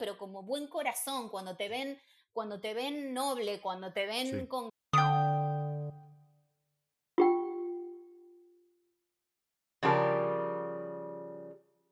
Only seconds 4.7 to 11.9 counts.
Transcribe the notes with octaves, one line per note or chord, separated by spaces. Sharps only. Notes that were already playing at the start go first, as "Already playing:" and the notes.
D3 G5 D#6
F4 G4 G5
C#3 F3 G3 G4 A#4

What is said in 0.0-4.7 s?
pero como buen corazón, cuando te ven cuando te ven noble, cuando te ven con